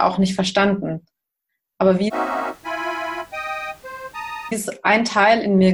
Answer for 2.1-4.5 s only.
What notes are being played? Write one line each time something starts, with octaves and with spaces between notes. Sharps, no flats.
A#3 C4 C#4 D#4 F#4 E5
E4 F4 G#5 B5
D#5 G5 D#6
C5
A5 A#5 D#6